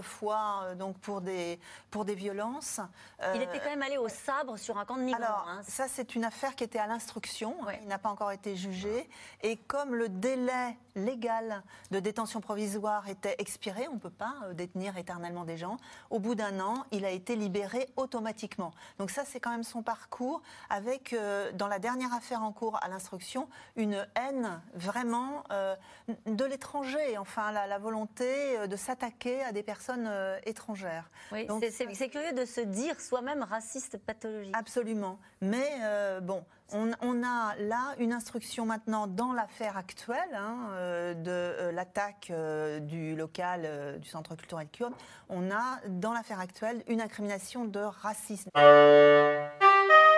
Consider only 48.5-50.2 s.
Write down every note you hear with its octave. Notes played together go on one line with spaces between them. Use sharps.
D3
G4
D#5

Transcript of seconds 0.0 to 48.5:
fois donc pour des pour des violences. il était quand même allé au sabre sur un camp de migrants. Alors hein. ça, c'est une affaire qui était à l'instruction. Il n'a pas encore été jugé et comme le délai légal de détention provisoire était expiré, on ne peut pas détenir éternellement des gens. Au bout d'un an, il a été libéré automatiquement. Donc ça, c'est quand même son parcours avec dans la dernière affaire en cours à l'instruction une haine vraiment euh, de l'étranger, enfin la, volonté euh, de s'attaquer à des personnes euh, étrangères. Oui, c'est curieux de se dire soi-même raciste pathologique. Absolument. Mais bon, on, a là une instruction maintenant dans l'affaire actuelle hein, de l'attaque du local du centre culturel kurde. On a dans l'affaire actuelle une incrimination de racisme,